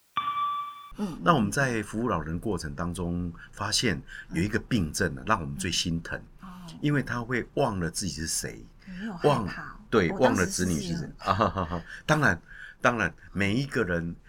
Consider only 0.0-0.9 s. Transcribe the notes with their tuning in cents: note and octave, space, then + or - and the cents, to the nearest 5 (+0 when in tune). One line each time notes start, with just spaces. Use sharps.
D6 -20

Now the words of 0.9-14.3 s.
嗯，那我们在服务老人过程当中，发现有一个病症呢，让我们最心疼。哦，因为他会忘了自己是谁，忘对忘了子女是谁啊哈哈哈。当然，当然，每一个人